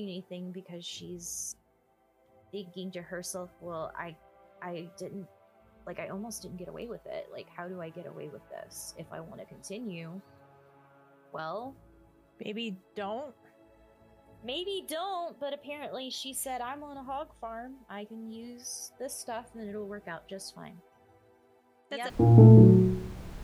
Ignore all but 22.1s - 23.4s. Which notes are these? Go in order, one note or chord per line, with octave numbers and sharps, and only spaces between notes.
A#2
A3
F#3